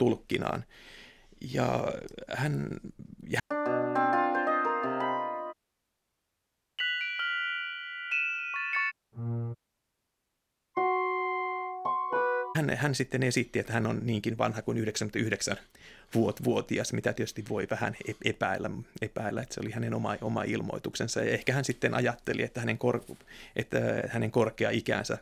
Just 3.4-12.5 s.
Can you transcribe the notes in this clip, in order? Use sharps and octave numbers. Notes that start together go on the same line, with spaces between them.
D4
B2
C4
F4
C5
D#5
A#4
C3
B5
F#6 B6 F7 F#7
D7
F6 F#7
D#7 E7
C#6 A6
C#6 A6 C#7
A#2
F#4 C6
C6 C#6
B4 B5 D6